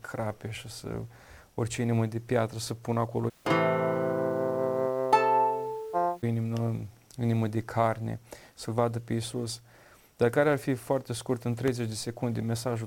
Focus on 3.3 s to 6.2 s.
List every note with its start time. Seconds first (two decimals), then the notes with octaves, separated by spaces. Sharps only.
3.46 A2 C3 E3
5.13 A4 A5
5.94 F3